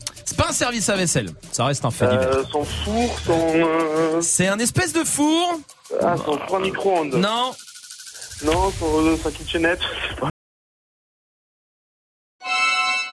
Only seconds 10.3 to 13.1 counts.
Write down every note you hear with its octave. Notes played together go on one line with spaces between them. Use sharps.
F#5 C6 E6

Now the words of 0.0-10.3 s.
C'est pas un service à vaisselle. Ça reste un fait divers. euh, Son four, son... euh, C'est un espèce de four. Ah, son four à micro-ondes Non, Non, son, euh, sa kitchenette je sais pas.